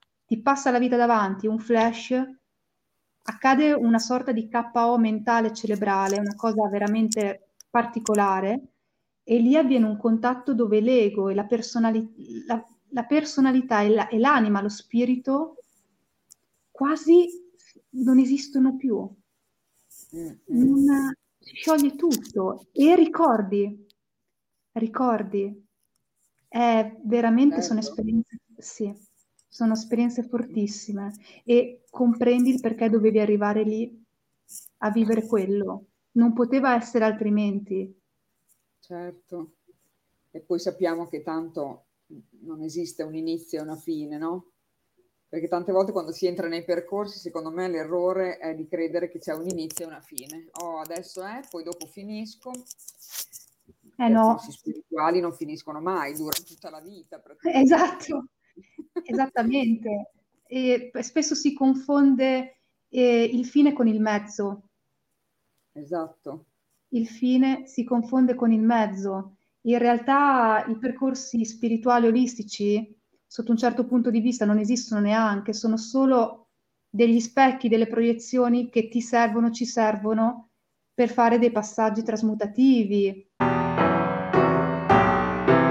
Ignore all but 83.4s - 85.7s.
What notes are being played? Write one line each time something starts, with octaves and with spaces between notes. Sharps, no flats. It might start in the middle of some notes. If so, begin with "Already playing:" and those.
Already playing: E2 B2 G4
F#2 E3
E2 C3 E3 F#4
B1 B2 G4
C3 E3